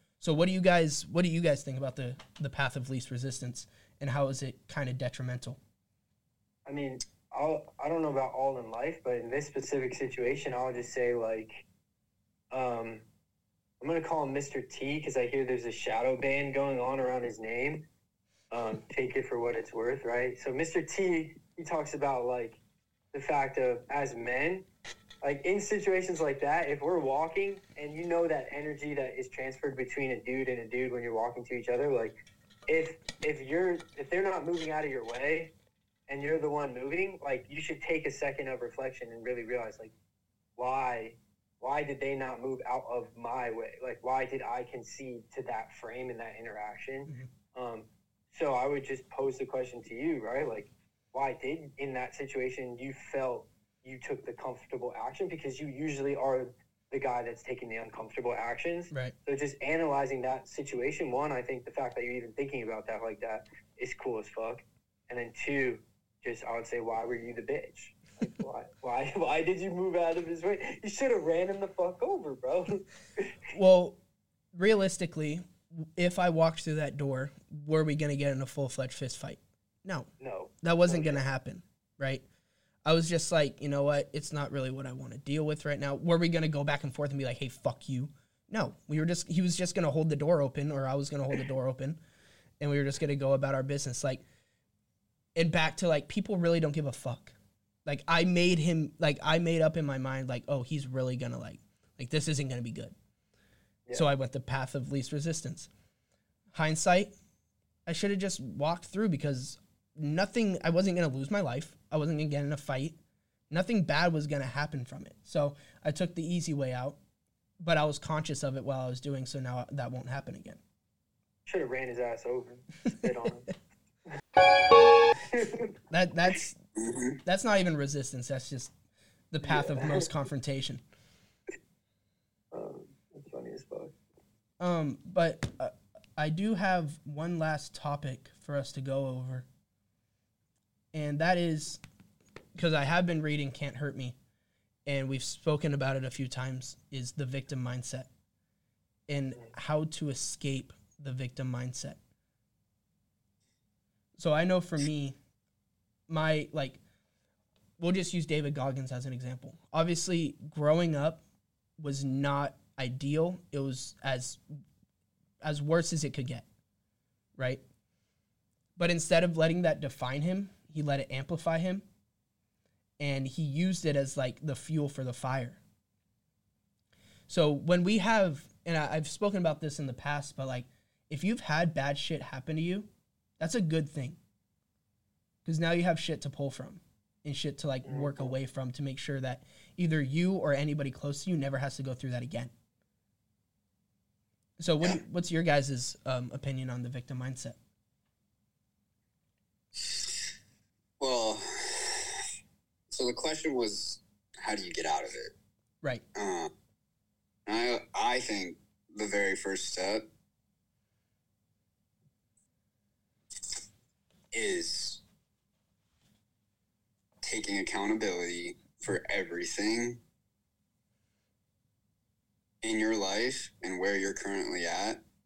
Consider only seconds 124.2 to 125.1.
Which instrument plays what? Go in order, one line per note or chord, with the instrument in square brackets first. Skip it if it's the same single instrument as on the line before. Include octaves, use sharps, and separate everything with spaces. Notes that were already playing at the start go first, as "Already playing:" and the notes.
[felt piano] C#5 F#5 [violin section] G#5 G#6 D7
[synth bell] A#4 [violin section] G#5 A5 [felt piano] C#6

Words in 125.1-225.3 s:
That that's that's not even resistance. That's just the path of most confrontation. Um, that's funny as fuck. Um, but uh, I do have one last topic for us to go over, and that is because I have been reading "Can't Hurt Me," and we've spoken about it a few times. Is the victim mindset and how to escape the victim mindset. So I know for me, my like, we'll just use David Goggins as an example. Obviously, growing up was not ideal. It was as as worse as it could get, right? But instead of letting that define him, he let it amplify him, and he used it as like the fuel for the fire. So when we have, and I, I've spoken about this in the past, but like if you've had bad shit happen to you, that's a good thing, because now you have shit to pull from and shit to like work mm-hmm. away from to make sure that either you or anybody close to you never has to go through that again. So, what, Yeah. what's your guys' um, opinion on the victim mindset? Well, so the question was, how do you get out of it? Right. Uh, I I think the very first step is taking accountability for everything in your life and where you're currently at.